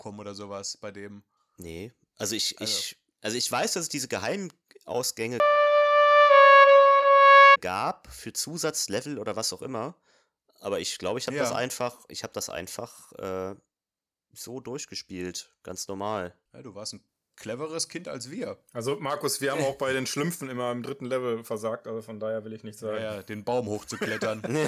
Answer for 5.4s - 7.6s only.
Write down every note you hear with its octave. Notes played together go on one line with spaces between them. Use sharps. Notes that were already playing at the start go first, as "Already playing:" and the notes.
Already playing: D5
C#5
C#5
C#5